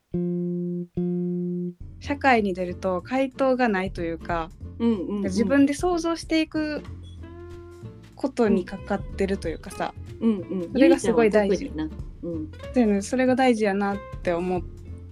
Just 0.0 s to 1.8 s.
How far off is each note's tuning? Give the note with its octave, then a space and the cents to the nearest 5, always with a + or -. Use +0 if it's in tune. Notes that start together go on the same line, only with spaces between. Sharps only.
F3 +10
F3 +20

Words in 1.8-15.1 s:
社会に出ると回答がないというか、うんうんうん。自分で想像していくことにかかってるというかさ、うんうん。それがすごい大事。ゆりちゃん。でねそれが大事やなって思っ